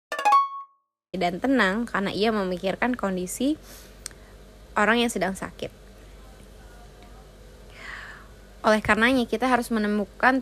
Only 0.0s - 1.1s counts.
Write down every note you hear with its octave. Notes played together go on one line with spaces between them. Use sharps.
D5
C#5
G#5
C#6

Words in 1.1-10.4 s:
dan tenang karena ia memikirkan kondisi orang yang sedang sakit. Oleh karenanya, kita harus menemukan